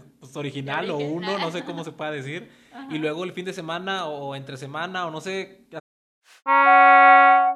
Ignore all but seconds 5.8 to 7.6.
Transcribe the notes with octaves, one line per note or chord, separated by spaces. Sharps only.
C#4 A#5
F#5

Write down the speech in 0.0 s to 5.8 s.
pues, original o uno, no sé cómo se pueda decir. Y luego el fin de semana o entre semana o no sé,